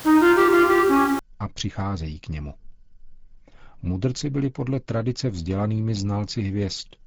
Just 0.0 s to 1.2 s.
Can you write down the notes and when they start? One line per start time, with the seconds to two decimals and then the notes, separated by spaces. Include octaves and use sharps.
0.05 D#4
0.21 F4
0.36 G4
0.52 F4
0.68 G4
0.89 C#4